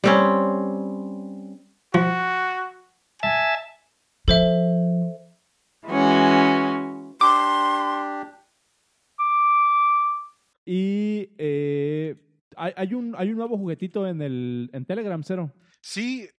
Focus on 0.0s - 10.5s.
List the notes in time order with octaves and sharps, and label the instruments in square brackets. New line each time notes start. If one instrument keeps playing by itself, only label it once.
[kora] G3 C4 C#4
[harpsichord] F3 [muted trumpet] F#4
[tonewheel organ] E5 A5 [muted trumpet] G#5
[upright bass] F3 [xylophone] A4 C5 E5
[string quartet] E3 G#3 C#4 F#4
[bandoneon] D4 G4 [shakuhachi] C6 [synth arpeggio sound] D6
[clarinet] D6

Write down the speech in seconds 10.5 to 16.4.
Y eh, hay, hay un, hay un nuevo juguetito en, el, en Telegram, Cero. Sí,